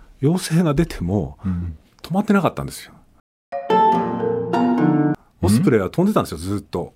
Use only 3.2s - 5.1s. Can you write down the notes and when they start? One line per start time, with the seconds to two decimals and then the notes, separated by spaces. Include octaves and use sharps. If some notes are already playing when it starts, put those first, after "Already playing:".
3.52 C#5 F5
3.70 F#3 A#3 G4 A4
3.92 F2 A#2 F4
4.19 A4 A#4
4.53 B3 F4 A#5
4.78 D3 F3 D#4